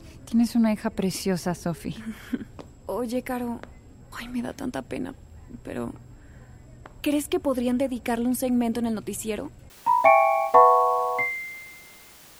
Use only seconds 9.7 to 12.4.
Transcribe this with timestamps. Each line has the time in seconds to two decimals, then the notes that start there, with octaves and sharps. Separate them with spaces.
9.86 A#5 B5
10.04 E5 G5 G#5 C#6 C#7 D7
10.54 B4 E5 F#5 A5 B5 C#6
11.19 C7